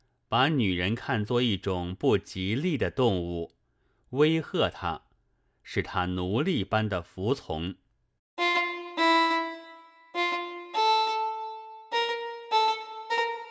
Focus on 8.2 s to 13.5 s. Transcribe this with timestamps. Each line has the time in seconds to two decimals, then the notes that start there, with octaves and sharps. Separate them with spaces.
8.39 F4
8.97 E4
10.15 F4
10.74 A4
11.92 A#4
12.52 A4
13.10 A#4